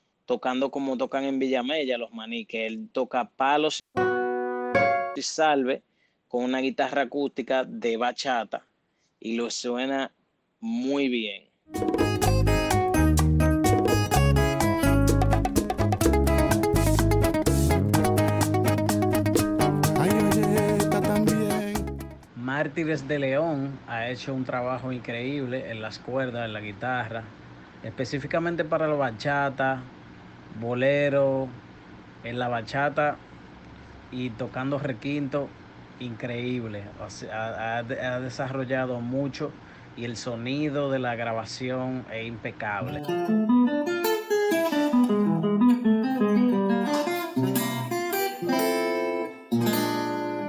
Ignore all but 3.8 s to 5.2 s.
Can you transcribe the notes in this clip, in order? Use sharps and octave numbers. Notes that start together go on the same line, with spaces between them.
B3 F#4
C#5 F5